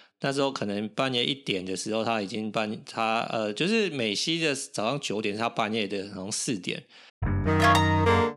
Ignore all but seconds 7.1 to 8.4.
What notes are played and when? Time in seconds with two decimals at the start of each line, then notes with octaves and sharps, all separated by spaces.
7.22 F#1 G2
7.46 F#2 D#3
7.60 C#4 F4 E5
7.75 A#5
8.05 D3 G#3 A#3